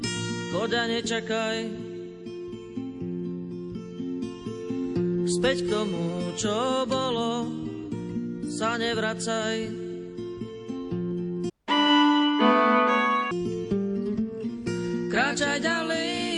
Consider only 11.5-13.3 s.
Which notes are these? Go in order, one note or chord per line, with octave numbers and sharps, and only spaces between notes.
D4 B5
A3 B3
C#5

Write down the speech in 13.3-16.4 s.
Kráčaj ďalej